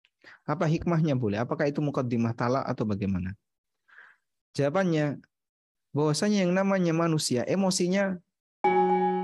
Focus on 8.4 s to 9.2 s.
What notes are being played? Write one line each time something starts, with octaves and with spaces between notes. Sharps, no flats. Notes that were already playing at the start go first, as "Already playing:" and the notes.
F#3 G#5
G#5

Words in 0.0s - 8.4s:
Apa hikmahnya boleh? Apakah itu mukaddimah talak atau bagaimana? Jawabannya, bahwasanya yang namanya manusia, emosinya